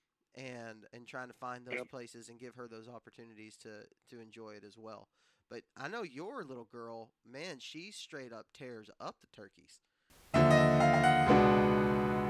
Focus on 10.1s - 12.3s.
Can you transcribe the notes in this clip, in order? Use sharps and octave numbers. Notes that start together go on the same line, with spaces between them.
D#2 D3 F3 E5
D#5
E5
F5
F5
F#5
C#2 B2 G#3 B3 D4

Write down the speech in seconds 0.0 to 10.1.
and and trying to find those Yep. places and give her those opportunities to to enjoy it as well. But I know your little girl, man, she straight up tears up the turkeys.